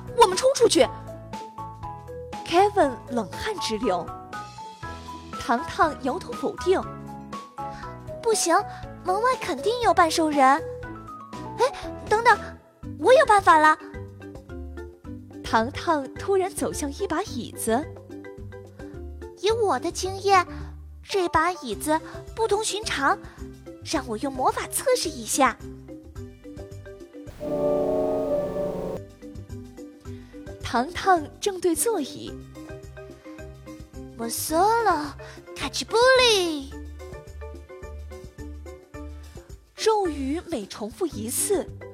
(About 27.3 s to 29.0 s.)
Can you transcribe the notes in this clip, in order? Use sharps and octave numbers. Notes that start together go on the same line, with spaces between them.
D#2 D#3 F#3 A3 C#4 D5
D#5
F2 C3 D#3 F#3 D5